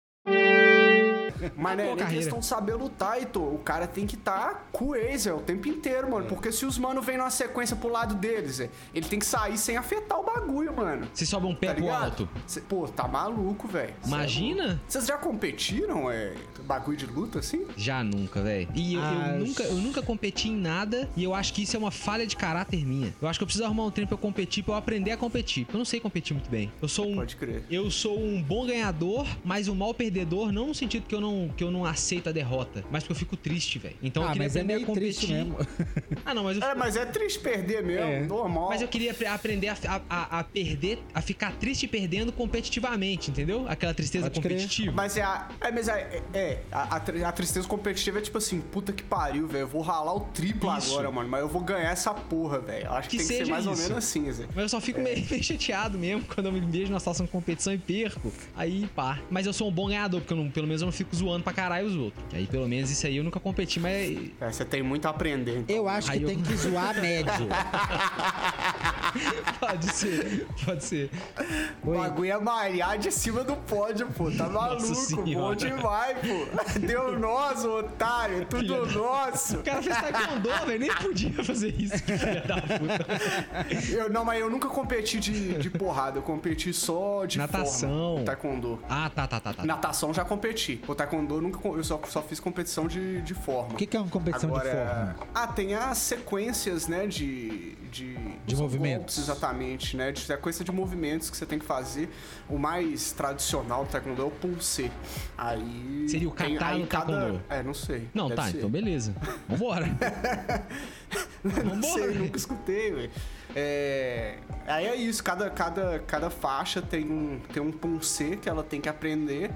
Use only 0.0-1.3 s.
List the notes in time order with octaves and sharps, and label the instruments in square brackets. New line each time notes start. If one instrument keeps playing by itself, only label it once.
[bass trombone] G3 [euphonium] A3 [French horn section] G4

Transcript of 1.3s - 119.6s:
Mas né, nem questão de saber lutar, Heitor. O cara tem que estar tá com o ex, é, o tempo inteiro, mano. Porque se os mano vêm numa sequência pro lado deles, é, ele tem que sair sem afetar o bagulho, mano. Você sobe um pé Tá pro ligado? alto. Cê- pô, tá maluco, velho. É Imagina? Vocês já competiram, é, bagulho de luta assim? Já nunca, velho. E eu, eu Ah, nunca, eu nunca competi em nada e eu acho que isso é uma falha de caráter minha. Eu acho que eu preciso arrumar um treino pra eu competir, pra eu aprender a competir. Eu não sei competir muito bem. Eu sou um. Pode crer. Eu sou um bom ganhador, mas um mau perdedor, não no sentido que eu não, que eu não aceito a derrota, mas porque eu fico triste, velho. Então eu ah, queria mas é aprender meio a competir. triste mesmo. Ah, não, mas eu É, mas é triste perder mesmo, É. normal. Mas eu queria apre- aprender a, a- a- perder, a ficar triste perdendo competitivamente, entendeu? Aquela tristeza Pode crer. competitiva. Mas é a. É, mas é. é, a, a a tristeza competitiva é tipo assim, puta que pariu, velho. Eu vou ralar o triplo Isso. agora, mano. Mas eu vou ganhar essa porra, velho. Acho que, Que tem que ser mais ou isso. menos assim, Zé. Mas eu só fico É. meio, meio chateado mesmo quando eu me vejo na situação de competição e perco. Aí, pá. Mas eu sou um bom ganhador, porque eu não- pelo menos eu não fico zoando pra caralho os outros. Aí, pelo menos isso aí eu nunca competi, mas. É, você tem muito a aprender. então. Eu acho Aí que eu- tem que zoar médio. pode ser, pode ser. O bagulho é malhar de cima do pódio, pô. Tá maluco, bom demais, pô. Deu nós, otário. Tudo Filha da- nosso. O cara fez taekwondo, velho. Nem podia fazer isso. Filha da puta. Eu, não, mas eu nunca competi de, de porrada. Eu competi só de Natação. forma. Taekwondo. Ah, tá, tá, tá, tá. Natação já competi. O taekwondo eu nunca eu só, só fiz competição de, de forma. O que, que é uma competição Agora, de forma? Ah, tem as sequências, né, de... De, De os movimentos. exatamente, né? De sequência de movimentos que você tem que fazer. O mais tradicional do taekwondo é o pulse. Aí... Seria o kata no cada- taekwondo. É, não sei. Não, tá, ser. então beleza. Vambora. Não Vambora. sei, nunca escutei, velho. É... Aí é isso, cada, cada, cada faixa tem um, tem um punce que ela tem que aprender.